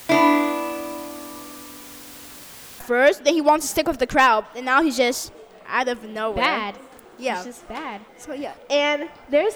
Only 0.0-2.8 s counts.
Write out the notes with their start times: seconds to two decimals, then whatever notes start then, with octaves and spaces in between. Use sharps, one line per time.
0.09 B3 D4 E4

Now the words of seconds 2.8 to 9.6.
first, then he wanted to stick with the crowd, and now he's just out of nowhere. Bad. Yeah. It's just bad. So yeah. And there's